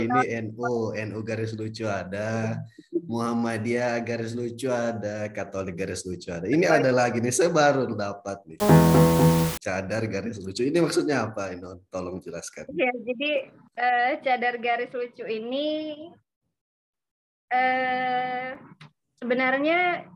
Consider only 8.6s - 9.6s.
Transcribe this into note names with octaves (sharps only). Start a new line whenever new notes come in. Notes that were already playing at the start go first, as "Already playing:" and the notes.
Already playing: G#3
E2
E2
E2